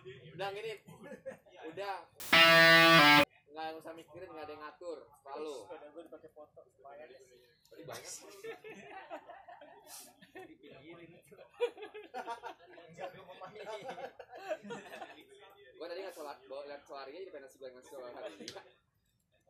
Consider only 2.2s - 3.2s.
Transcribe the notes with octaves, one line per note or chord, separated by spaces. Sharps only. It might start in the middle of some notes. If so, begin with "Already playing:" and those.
E3
D3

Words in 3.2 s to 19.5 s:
nggak usah mikirin, nggak ada yang ngatur. Selalu. Sepeda gue dipakai foto. Lumayan. Tadi banyak. Gua tadi nggak sholat, bawa lihat solarinya jadi pengen nasi goreng hari